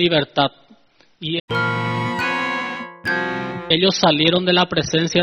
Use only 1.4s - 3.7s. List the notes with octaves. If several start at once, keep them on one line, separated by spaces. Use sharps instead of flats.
A#2 E3 F3 A#4 B5 C#6 F6
B3 C4 C#5 C6 F#6 D#7
C2 C3 F3 F#4 G6 G#6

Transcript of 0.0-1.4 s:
libertad. Y